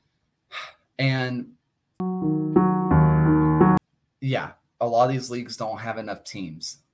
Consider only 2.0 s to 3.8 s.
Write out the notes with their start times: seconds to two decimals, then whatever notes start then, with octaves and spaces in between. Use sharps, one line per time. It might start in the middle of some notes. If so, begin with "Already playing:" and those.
Already playing: F#3
2.22 D#3
2.56 F#3
2.91 D#2
3.26 D#3
3.61 F#3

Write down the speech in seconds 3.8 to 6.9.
yeah, a lot of these leagues don't have enough teams.